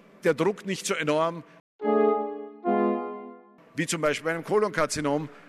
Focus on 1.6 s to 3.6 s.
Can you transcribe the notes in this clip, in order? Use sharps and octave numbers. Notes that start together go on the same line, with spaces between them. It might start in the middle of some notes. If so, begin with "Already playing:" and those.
A3 D4 G#4
G#3 B3 F4